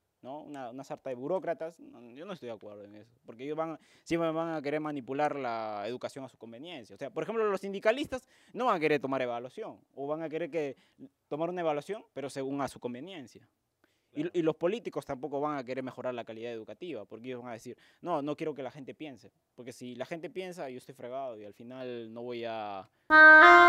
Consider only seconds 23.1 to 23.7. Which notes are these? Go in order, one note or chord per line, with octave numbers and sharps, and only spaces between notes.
D#4
F4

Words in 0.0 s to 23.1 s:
¿no? Una, una, sarta de burócratas, no, yo no estoy de acuerdo en eso, porque ellos van, siempre van a querer manipular la educación a su conveniencia. O sea, por ejemplo, los sindicalistas no van a querer tomar evaluación, o van a querer que, tomar una evaluación, pero según a su conveniencia. Claro. Y, y, los políticos tampoco van a querer mejorar la calidad educativa, porque ellos van a decir, no, no quiero que la gente piense, porque si la gente piensa, yo estoy fregado y al final no voy a,